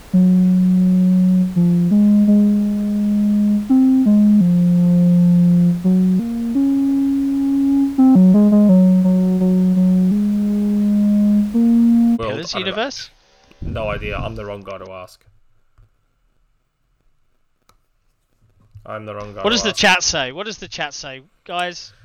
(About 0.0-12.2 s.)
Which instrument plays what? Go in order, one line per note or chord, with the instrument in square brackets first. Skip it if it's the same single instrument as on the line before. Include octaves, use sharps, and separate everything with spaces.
[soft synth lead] F#3
F3
G#3
G#3
C4
G#3
F3
F#3
A#3
C#4
C4
F#3
G#3
G#3
F#3
F#3
F#3
F#3
G#3
A#3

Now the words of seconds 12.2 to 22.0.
World. Pillars don't know. Universe? No idea. I'm the wrong guy to ask. I'm the wrong guy. What does to the ask. chat say? What does the chat say, guys?